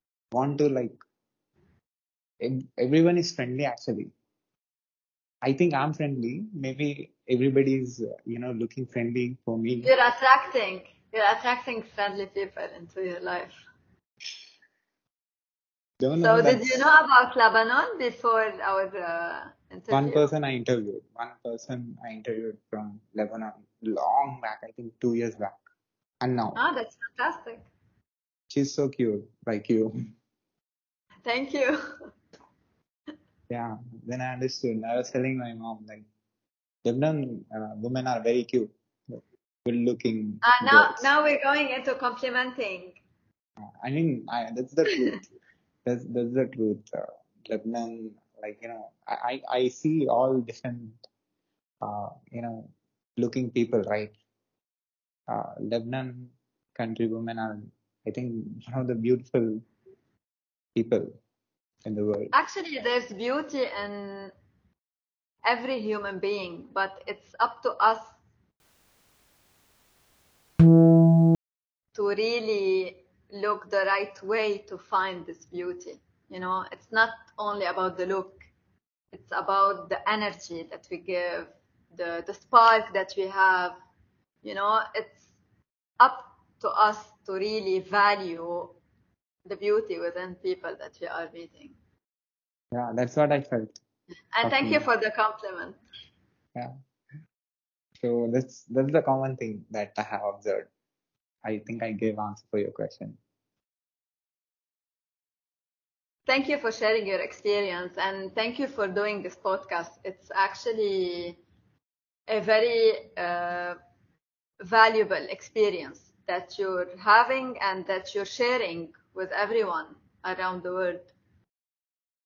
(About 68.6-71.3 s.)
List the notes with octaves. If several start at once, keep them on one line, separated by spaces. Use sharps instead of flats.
E3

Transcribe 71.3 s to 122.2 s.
to really look the right way to find this beauty. You know, it's not only about the look, it's about the energy that we give, the, the spark that we have. You know, it's up to us to really value the beauty within people that we are meeting. Yeah, that's what I felt. And thank you for the compliment. Yeah. So that's that's the common thing that I have observed. I think I gave answer for your question. Thank you for sharing your experience and thank you for doing this podcast. It's actually a very uh, valuable experience that you're having and that you're sharing with everyone around the world.